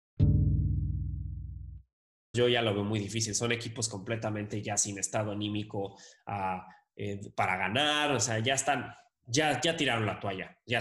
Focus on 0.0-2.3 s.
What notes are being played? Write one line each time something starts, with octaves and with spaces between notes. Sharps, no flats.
B1 F2 G#2 D3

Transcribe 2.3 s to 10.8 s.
yo ya lo veo muy difícil. Son equipos completamente ya sin estado anímico ah, eh, para ganar, o sea, ya están, ya, ya tiraron la toalla, ya